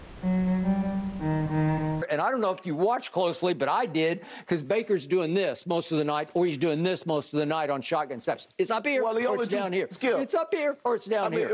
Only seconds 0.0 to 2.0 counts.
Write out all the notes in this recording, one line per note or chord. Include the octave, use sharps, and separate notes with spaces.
F#3
G3
D#3
D#3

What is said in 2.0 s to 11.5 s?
And I don't know if you watch closely, but I did because Baker's doing this most of the night, or he's doing this most of the night on shotgun steps. It's up here, Well, or it's down here. Skip. It's up here, or it's down I mean, here.